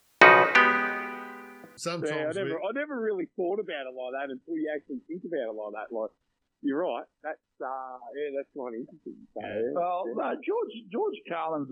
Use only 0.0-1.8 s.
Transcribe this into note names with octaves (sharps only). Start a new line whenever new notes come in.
B1 C#3 F3 D#4 F#4 B4
G#3 B3 G4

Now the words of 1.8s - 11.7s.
sometimes never, we, I never really thought about it like that until you actually think about it like that. Like, you're right. That's, uh, yeah, that's of interesting. So, yeah, well, yeah. no, George George Carlin's